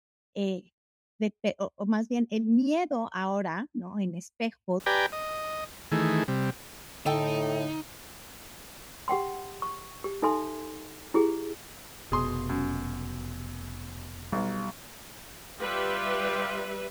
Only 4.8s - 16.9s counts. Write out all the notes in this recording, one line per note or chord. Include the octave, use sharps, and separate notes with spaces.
G4 B4 D5 G5 G#5 A#5
D#5
D#3 E3 A3 G#4
C3 G3
A2 D3 D#4 A4 G5 A5
G4 F#5 G5 C6
C#6
G4
D#4 A4 E5 G#5 C6
E4 G4 G#4
F1 B2 G#4 C6
F#2
B1 G3
G3 F4 G4 B4 E5